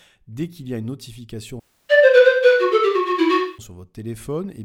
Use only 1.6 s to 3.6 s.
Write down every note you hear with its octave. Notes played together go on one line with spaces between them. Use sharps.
D5
C5
B4
C5
B4
F#4
A4
G4
F#4
F#4
E4
F#4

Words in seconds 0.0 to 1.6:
dès qu'il y a une notification